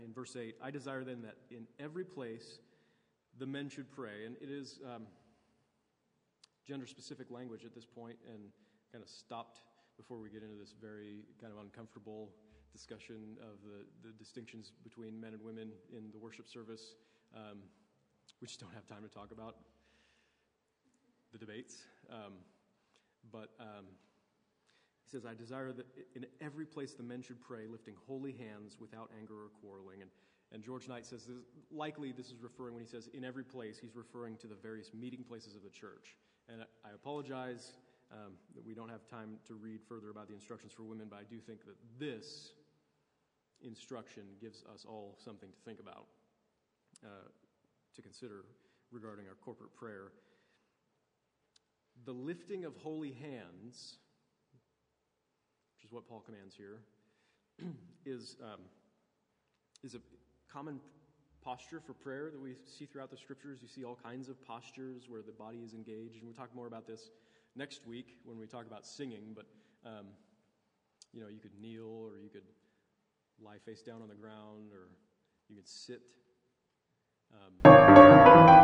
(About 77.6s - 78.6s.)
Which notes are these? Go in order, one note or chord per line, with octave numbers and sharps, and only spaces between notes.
G#1 C#5
G2
C#5
G#1
B4
E3
G5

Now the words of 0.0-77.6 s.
in verse 8, I desire then that in every place the men should pray. And it is um, gender specific language at this point and kind of stopped before we get into this very kind of uncomfortable discussion of the, the distinctions between men and women in the worship service. Um, we just don't have time to talk about the debates. Um, but um, he says, I desire that in every place the men should pray, lifting holy hands without anger or quarreling. And, and George Knight says, this, likely this is referring, when he says in every place, he's referring to the various meeting places of the church. And I, I apologize um, that we don't have time to read further about the instructions for women, but I do think that this instruction gives us all something to think about, uh, to consider regarding our corporate prayer. The lifting of holy hands, which is what Paul commands here, is, um, is a common posture for prayer that we see throughout the scriptures. You see all kinds of postures where the body is engaged, and we'll talk more about this next week when we talk about singing. But um, you know, you could kneel or you could lie face down on the ground, or you could sit. Um,